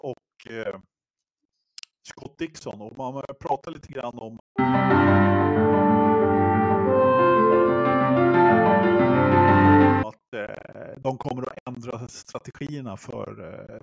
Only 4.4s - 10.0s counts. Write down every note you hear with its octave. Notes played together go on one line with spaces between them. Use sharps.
C3 G4
G3
G2 F4
G3
D4
D3
A2 D4
G3
A2
A3
G2 G4
F3
A2
G3
C4 C5
C3
F4
A3
F4 D5
C3
C4
C3
F4 F5
F3
A2 D5
G3
F4
C3
G2 C5
F3
G2
D3
C4